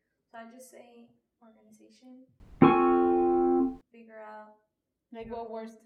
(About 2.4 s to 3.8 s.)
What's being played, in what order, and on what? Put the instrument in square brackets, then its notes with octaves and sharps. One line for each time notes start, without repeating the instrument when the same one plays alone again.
[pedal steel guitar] C4 F4 A4 G#5 C#6